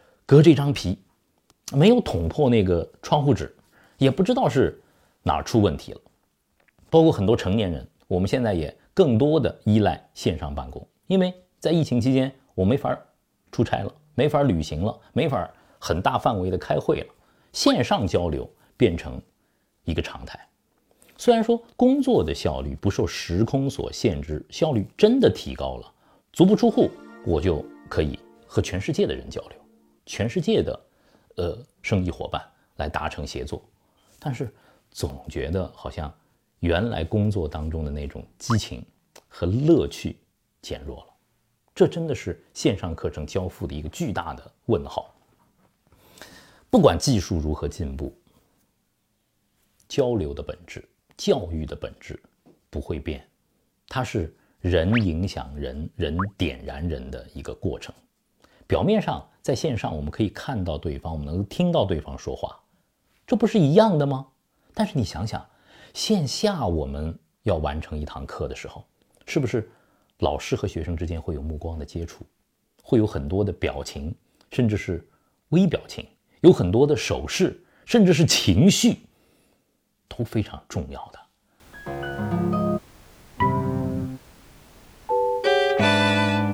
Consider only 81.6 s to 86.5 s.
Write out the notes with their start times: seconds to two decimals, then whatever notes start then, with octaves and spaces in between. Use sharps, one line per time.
81.73 G#6
81.86 C#2
82.03 F#6
82.18 G#2
82.31 F3
82.53 D#5
83.40 G#1 F#2 C3 G3 B5
85.09 G4 B4 A5
85.44 G4 G#4 C#5 F#5
85.79 G#2 D4 B4 E5 A5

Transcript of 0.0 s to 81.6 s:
隔这张皮，没有捅破那个窗户纸，也不知道是哪儿出问题了。包括很多成年人，我们现在也更多的依赖线上办公，因为在疫情期间，我没法出差了，没法旅行了，没法很大范围的开会了，线上交流变成一个常态。虽然说工作的效率不受时空所限制，效率真的提高了，足不出户我就可以和全世界的人交流，全世界的，呃，生意伙伴来达成协作，但是总觉得好像原来工作当中的那种激情和乐趣减弱了，这真的是线上课程交付的一个巨大的问号。不管技术如何进步，交流的本质。教育的本质不会变，它是人影响人，人点燃人的一个过程。表面上在线上我们可以看到对方，我们能听到对方说话，这不是一样的吗？但是你想想，线下我们要完成一堂课的时候，是不是老师和学生之间会有目光的接触，会有很多的表情，甚至是微表情，有很多的手势，甚至是情绪。都非常重要的，